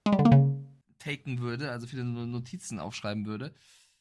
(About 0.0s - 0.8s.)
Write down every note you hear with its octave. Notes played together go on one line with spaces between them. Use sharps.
G#3
G3
D3
A#3
C#3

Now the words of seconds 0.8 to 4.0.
taken würde, also viele Notizen aufschreiben würde.